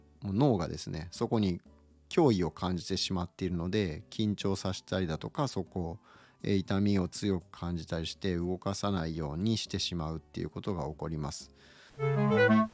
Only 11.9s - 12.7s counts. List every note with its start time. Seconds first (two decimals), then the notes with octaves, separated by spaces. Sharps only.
11.99 C#3 A4
12.15 G#3 G#4
12.30 A2 A4
12.38 B4
12.49 A3